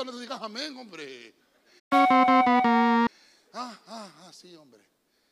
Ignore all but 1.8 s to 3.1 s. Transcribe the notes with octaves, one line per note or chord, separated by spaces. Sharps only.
C#4 F#5
C4
C4
B3
A#3